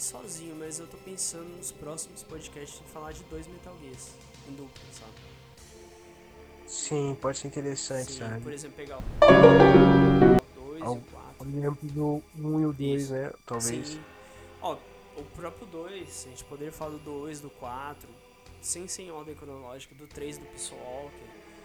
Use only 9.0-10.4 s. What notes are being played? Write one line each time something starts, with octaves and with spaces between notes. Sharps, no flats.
D5
C#3 F#3 C#5
A#4
G4
C#3 F#3
B2 F#3 F#4